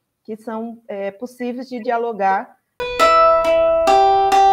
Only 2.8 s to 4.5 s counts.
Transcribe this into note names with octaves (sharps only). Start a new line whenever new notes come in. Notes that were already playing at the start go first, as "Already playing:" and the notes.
Already playing: B4
E4 E5
E4
G4
G4